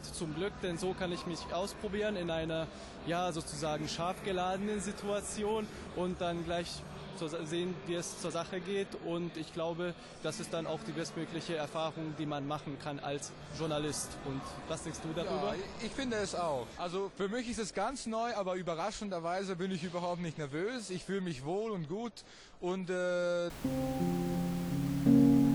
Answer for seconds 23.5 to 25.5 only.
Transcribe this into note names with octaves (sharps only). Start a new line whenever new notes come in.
C#3 C4
F3
F3
C#3
C#3 A#3 C#4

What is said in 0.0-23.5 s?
zum Glück, denn so kann ich mich ausprobieren in einer, ja, sozusagen scharf geladenen Situation und dann gleich sehen, wie es zur Sache geht. Und ich glaube, das ist dann auch die bestmögliche Erfahrung, die man machen kann als Journalist. Und was denkst du darüber? Ja, ich finde es auch. Also für mich ist es ganz neu, aber überraschenderweise bin ich überhaupt nicht nervös. Ich fühle mich wohl und gut. Und äh,